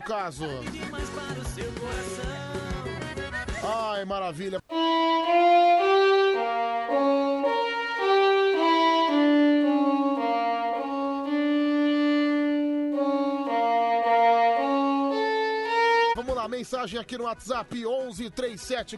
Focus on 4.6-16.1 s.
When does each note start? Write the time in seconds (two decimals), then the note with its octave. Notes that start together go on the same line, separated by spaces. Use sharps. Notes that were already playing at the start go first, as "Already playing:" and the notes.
4.71 E4
5.26 F4
5.81 G4
6.35 A#3
6.90 C#4
7.46 A#4
8.01 G4
8.55 E4
9.10 D4
9.65 C#4
10.19 A#3
10.75 C#4
11.29 D4
12.94 C#4
13.49 A#3
14.04 A#3
14.59 C#4
15.13 A4
15.67 A#4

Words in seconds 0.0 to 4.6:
caso. Ai, maravilha.